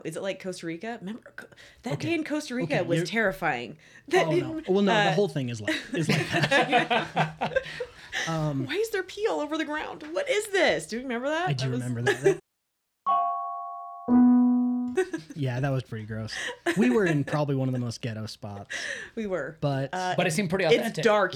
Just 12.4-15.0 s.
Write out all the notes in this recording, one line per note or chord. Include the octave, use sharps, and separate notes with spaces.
F5 G5 C#6
B3